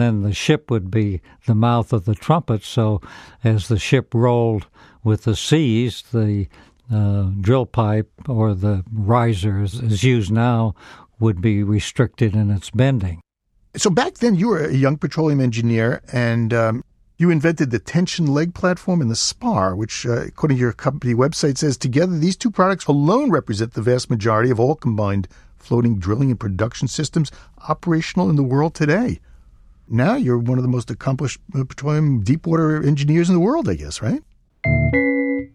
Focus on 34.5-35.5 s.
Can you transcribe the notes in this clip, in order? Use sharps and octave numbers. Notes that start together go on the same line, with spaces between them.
D#2 A#2 D3 E5 C7
C#4 B4 B6 C7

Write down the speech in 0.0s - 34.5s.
then the ship would be the mouth of the trumpet, so as the ship rolled with the seas, the uh, drill pipe or the riser, as is used now, would be restricted in its bending. So back then, you were a young petroleum engineer, and um, you invented the tension leg platform and the spar, which, uh, according to your company website, says together these two products alone represent the vast majority of all combined floating drilling and production systems operational in the world today. Now you're one of the most accomplished uh, petroleum deepwater engineers in the world, I guess, right?